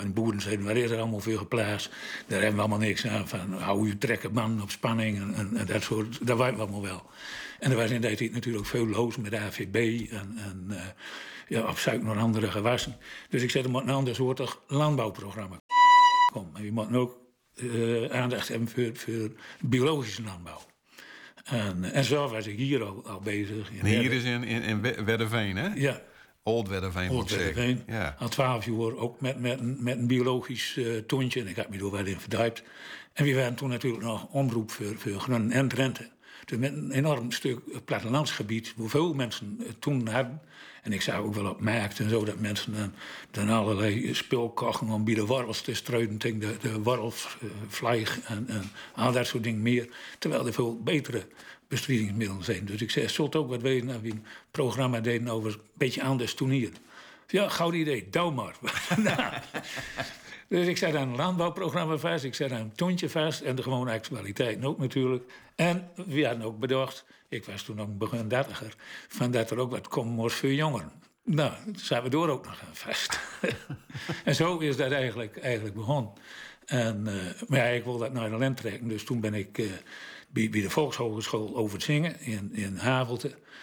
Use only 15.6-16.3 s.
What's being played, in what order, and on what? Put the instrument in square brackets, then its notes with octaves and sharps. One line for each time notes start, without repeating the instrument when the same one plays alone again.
[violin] B5